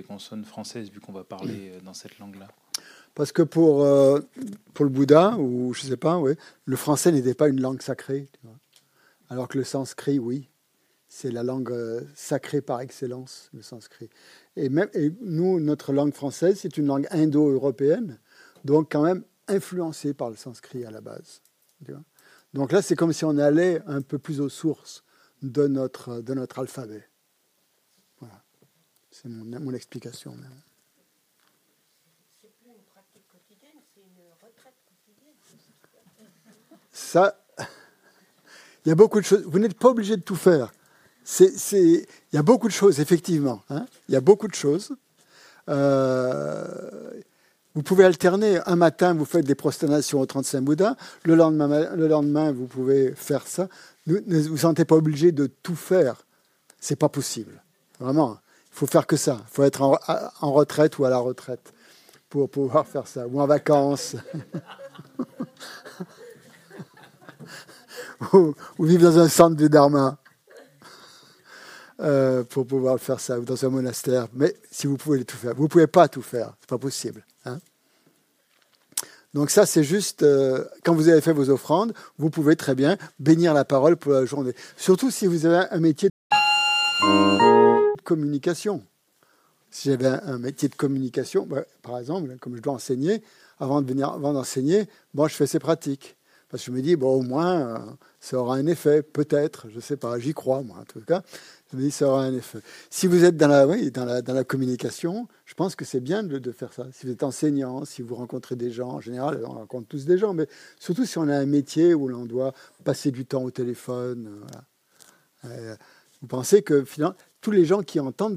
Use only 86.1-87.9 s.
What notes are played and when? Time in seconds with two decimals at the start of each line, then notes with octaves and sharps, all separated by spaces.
86.32 G#5 F6
87.02 G2 D#4 C6
87.40 A#2 G#4 A#5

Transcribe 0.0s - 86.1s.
consonnes françaises, vu qu'on va parler euh, dans cette langue-là? Parce que pour, pour le Bouddha, ou je ne sais pas, ouais, le français n'était pas une langue sacrée. Alors que le sanskrit, oui. C'est la langue sacrée par excellence, le sanskrit. Et, même, et nous, notre langue française, c'est une langue indo-européenne, donc quand même influencée par le sanskrit à la base. Donc là, c'est comme si on allait un peu plus aux sources de notre, de notre alphabet. Voilà. C'est mon, mon explication. C'est plus une pratique quotidienne, c'est une retraite quotidienne. Ça, il y a beaucoup de choses. Vous n'êtes pas obligé de tout faire il y a beaucoup de choses, effectivement. Hein. il y a beaucoup de choses. Euh, vous pouvez alterner. Un matin, vous faites des prosternations au 35 Bouddha. Le lendemain, le lendemain, vous pouvez faire ça. Ne vous sentez pas obligé de tout faire. C'est pas possible. Vraiment. Il faut faire que ça. Il faut être en, en, retraite ou à la retraite pour pouvoir faire ça. Ou en vacances. ou, ou, vivre dans un centre de Dharma. Euh, pour pouvoir faire ça, ou dans un monastère. Mais si vous pouvez tout faire, vous ne pouvez pas tout faire, c'est pas possible. Hein. Donc ça, c'est juste, euh, quand vous avez fait vos offrandes, vous pouvez très bien bénir la parole pour la journée. Surtout si vous avez un métier